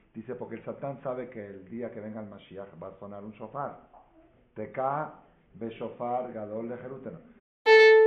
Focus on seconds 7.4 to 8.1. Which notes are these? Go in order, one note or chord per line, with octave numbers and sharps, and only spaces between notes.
A4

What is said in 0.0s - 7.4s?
Dice, porque el Satán sabe que el día que venga el Mashiach va a sonar un shofar. Teka be shofar gadol de Jerusalén.